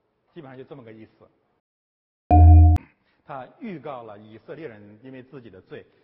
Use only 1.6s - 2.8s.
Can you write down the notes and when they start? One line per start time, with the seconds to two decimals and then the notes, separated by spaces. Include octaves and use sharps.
2.31 E2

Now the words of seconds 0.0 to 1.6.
基本上就这么个意思。